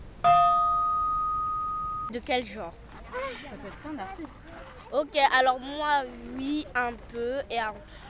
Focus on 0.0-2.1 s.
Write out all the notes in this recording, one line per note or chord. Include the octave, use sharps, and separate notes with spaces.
F5 D#6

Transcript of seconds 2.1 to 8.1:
de quel genre? Ça peut être plein d'artistes. Ok, alors moi, oui, un peu. Et un,